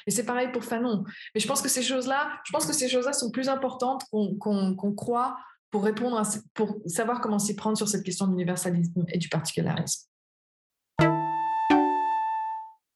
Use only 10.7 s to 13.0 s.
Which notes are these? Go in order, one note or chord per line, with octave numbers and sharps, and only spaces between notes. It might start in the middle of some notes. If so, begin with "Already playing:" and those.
D#3 E4 A5
D4 F#4 G5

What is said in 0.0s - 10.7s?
Et c'est pareil pour Fanon. Mais je pense que ces choses-là, je pense que ces choses-là sont plus importantes qu'on qu'on croit pour répondre, pour savoir comment s'y prendre sur cette question d'universalisme et du particularisme.